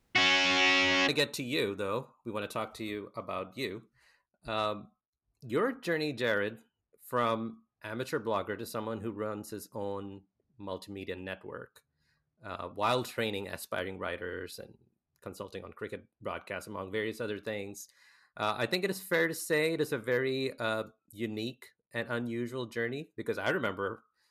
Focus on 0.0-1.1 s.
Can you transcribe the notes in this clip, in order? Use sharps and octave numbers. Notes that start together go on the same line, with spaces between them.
C#4 F#4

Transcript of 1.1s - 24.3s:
to get to you, though. We want to talk to you about you. Um, your journey, Jarrod, from amateur blogger to someone who runs his own multimedia network uh, while training aspiring writers and consulting on cricket broadcasts, among various other things. Uh, I think it is fair to say it is a very uh, unique and unusual journey because I remember